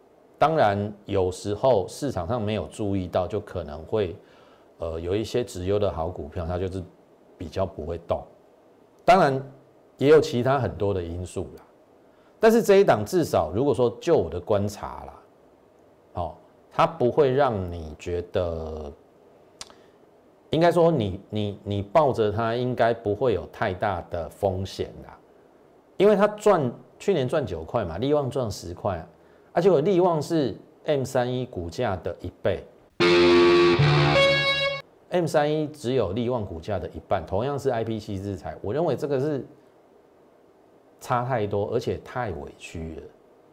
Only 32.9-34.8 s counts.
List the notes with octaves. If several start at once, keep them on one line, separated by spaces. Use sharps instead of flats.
F4 A4
D2
C#5